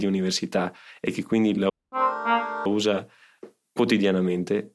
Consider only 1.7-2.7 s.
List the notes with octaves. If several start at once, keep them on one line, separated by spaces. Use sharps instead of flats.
A3 C4 D4 G4 A#4
A#3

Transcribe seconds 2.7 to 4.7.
usa quotidianamente.